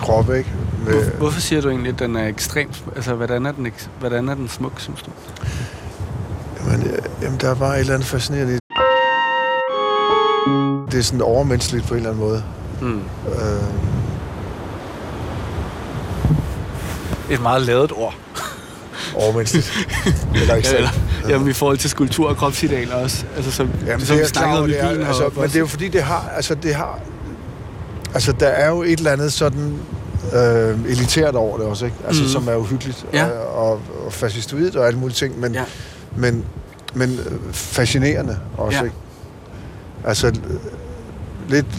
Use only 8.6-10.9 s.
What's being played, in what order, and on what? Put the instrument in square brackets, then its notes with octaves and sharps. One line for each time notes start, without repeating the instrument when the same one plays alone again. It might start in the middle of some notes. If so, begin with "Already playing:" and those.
[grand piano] C5 E6 F7 [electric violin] A#5
[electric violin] G#4 C#6
[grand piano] A4
C#3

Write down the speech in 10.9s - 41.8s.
det. Er sådan overmenneskeligt på en eller anden måde. Mm. Øh, Et meget lavet ord. overmenneskeligt. eller ikke Eller, jamen, i forhold til skulptur og kropsidealer også. Altså, som, Jamen, som det vi er snakkede om i bilen altså, men det er jo fordi, det har, altså, det har, altså, der er jo et eller andet sådan øh, elitært over det også, ikke? Altså, mm. som er uhyggeligt Ja. og, og, og fascistoidt og alle mulige ting, men, Ja. men, men øh, fascinerende også, Ja. ikke? Altså, lidt